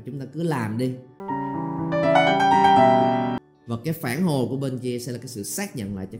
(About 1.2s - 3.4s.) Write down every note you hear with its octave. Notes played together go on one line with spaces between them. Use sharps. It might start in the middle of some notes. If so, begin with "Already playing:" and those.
Already playing: G3
C#3 A#5
E3
E3
D5
C#3 E5
F#5
G3 G5
G5
G3 A#5
G5
B2 E5
G3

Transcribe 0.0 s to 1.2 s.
chúng ta cứ làm đi.